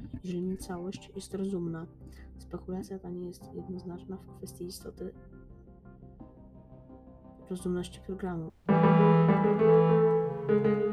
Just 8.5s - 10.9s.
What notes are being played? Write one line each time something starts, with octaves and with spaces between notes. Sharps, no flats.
E3 G3
G3
G#3
G3
G#3
E3 A3
A3
C#3
G#3
G#3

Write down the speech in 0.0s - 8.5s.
jeżeli nie całość, jest rozumna. Spekulacja ta nie jest jednoznaczna w kwestii istoty rozumności programu.